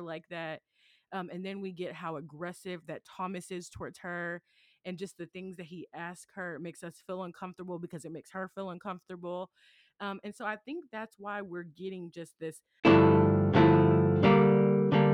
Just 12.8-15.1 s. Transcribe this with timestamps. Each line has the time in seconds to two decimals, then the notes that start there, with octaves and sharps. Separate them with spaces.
12.85 G2 D3 F3 A3 E4
13.53 G2 D3 F3 A3 E4
14.23 D3 G3 A#3
14.92 D3 G3 A#3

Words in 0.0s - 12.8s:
like that um, and then we get how aggressive that Thomas is towards her and just the things that he asks her makes us feel uncomfortable because it makes her feel uncomfortable. Um, and so I think that's why we're getting just this